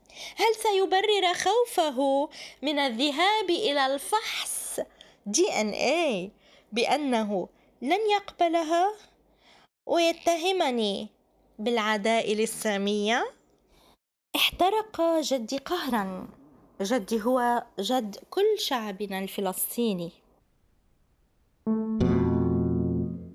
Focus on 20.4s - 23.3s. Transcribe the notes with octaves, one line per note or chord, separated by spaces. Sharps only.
A3
F2 B2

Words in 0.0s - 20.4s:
هل سيبرر خوفه من الذهاب إلى الفحص دي إن اي بأنه لن يقبلها ويتهمني بالعداء السامية احترق جدي قهرا. جدي هو جد كل شعبنا الفلسطيني.